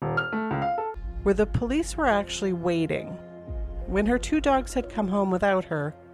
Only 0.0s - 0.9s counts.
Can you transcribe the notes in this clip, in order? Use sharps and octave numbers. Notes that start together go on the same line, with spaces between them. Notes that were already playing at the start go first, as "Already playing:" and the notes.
D#1
F6
A3
C#2
F5
A4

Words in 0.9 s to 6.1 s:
where the police were actually waiting. When her two dogs had come home without her,